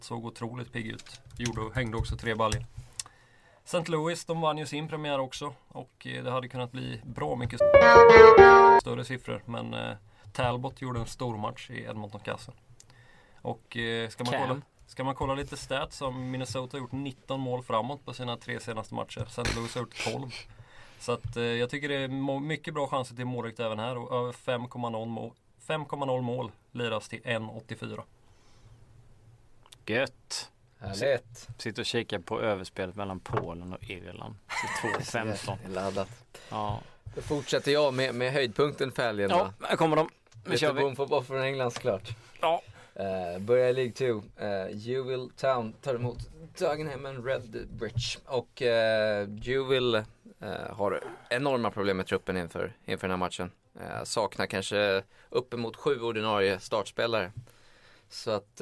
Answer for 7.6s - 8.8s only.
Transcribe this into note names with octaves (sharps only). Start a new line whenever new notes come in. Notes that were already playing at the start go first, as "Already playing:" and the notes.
Already playing: D5
C#5
A#3
A#4
A3
A4
A#3 G4